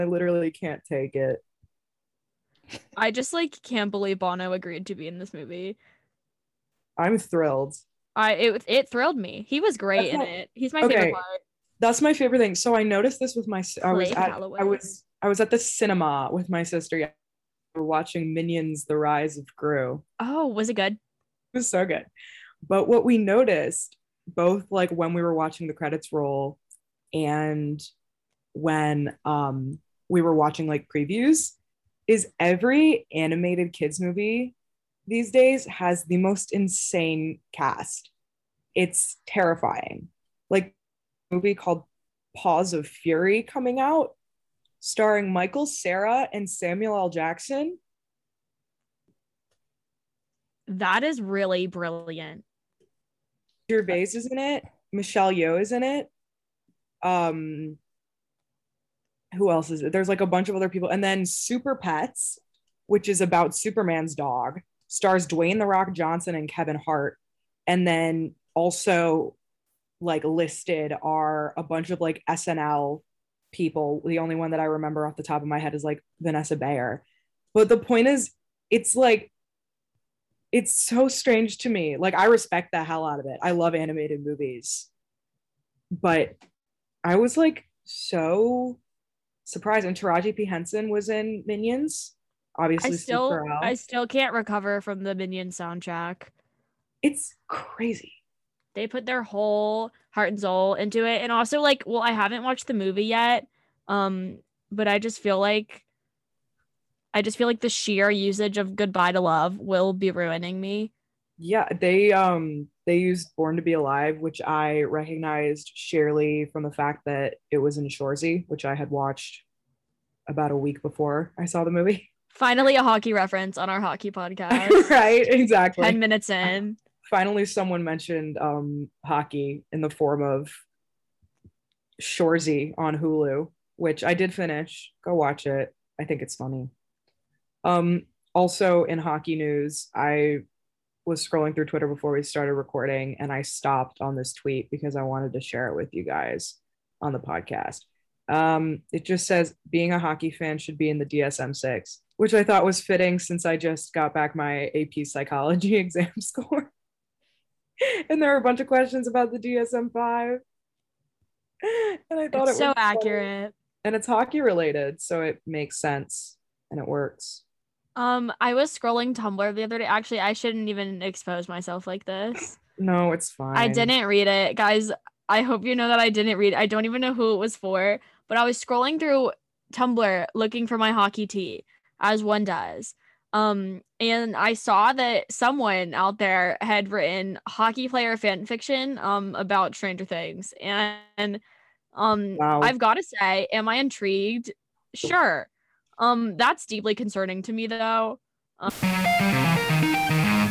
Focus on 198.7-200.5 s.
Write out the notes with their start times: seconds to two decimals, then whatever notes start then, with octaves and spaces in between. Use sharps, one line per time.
198.83 F#3
199.05 F5
199.20 G3
199.33 C3
199.45 E3
199.57 A#4
199.69 D#3
199.83 D#4
199.94 G5
200.10 D#3
200.24 G#2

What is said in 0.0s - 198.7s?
literally can't take it. I just like can't believe Bono agreed to be in this movie. I'm thrilled. I it it thrilled me. He was great That's in not- it. He's my Okay. favorite part. That's my favorite thing. So I noticed this with my I was at Calloway. I was I was at the cinema with my sister. Yeah, we were watching Minions: The Rise of Gru. Oh, was it good? It was so good. But what we noticed, both like when we were watching the credits roll and when um we were watching like previews, is every animated kids movie these days has the most insane cast. It's terrifying. Like movie called Paws of Fury coming out, starring Michael Cera and Samuel L. Jackson. That is really brilliant. Gervais is in it. Michelle Yeoh is in it. Um, who else is it? There's like a bunch of other people, and then Super Pets, which is about Superman's dog, stars Dwayne the Rock Johnson and Kevin Hart, and then also like listed are a bunch of like SNL people. The only one that I remember off the top of my head is like Vanessa Bayer. But the point is, it's like it's so strange to me. Like I respect the hell out of it. I love animated movies. But I was like so surprised. And Taraji P. Henson was in Minions. Obviously, I still I still can't recover from the Minion soundtrack. it's crazy. They put their whole heart and soul into it. And also like, well, I haven't watched the movie yet. Um, but I just feel like I just feel like the sheer usage of goodbye to love will be ruining me. Yeah, they um they used Born to Be Alive, which I recognized sheerly from the fact that it was in Shoresy, which I had watched about a week before I saw the movie. Finally, a hockey reference on our hockey podcast. right, exactly. 10 minutes in. Finally, someone mentioned um, hockey in the form of Shoresy on Hulu, which I did finish. Go watch it. I think it's funny. Um, also, in hockey news, I was scrolling through Twitter before we started recording and I stopped on this tweet because I wanted to share it with you guys on the podcast. Um, it just says being a hockey fan should be in the DSM 6, which I thought was fitting since I just got back my AP psychology exam score. and there were a bunch of questions about the DSM 5. And I thought It's it so was funny. accurate. And it's hockey related, so it makes sense and it works. Um, I was scrolling Tumblr the other day. Actually, I shouldn't even expose myself like this. No, it's fine. I didn't read it, guys. I hope you know that I didn't read. I don't even know who it was for, but I was scrolling through Tumblr looking for my hockey tee, as one does. Um, and I saw that someone out there had written hockey player fan fiction um about Stranger Things, and um, Wow. I've got to say, am I intrigued? Sure. Um, that's deeply concerning to me, though. Um,